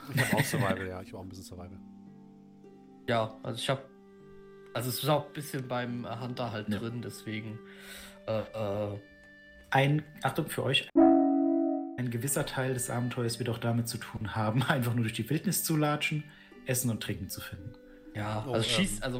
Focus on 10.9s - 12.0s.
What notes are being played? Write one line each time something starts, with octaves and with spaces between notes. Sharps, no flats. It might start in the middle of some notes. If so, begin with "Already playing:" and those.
C#4 E4 D#5 E5 F#5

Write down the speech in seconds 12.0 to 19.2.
ein gewisser Teil des Abenteuers wird auch damit zu tun haben, einfach nur durch die Wildnis zu latschen, Essen und Trinken zu finden. ja, Oh, also ähm. schießt, also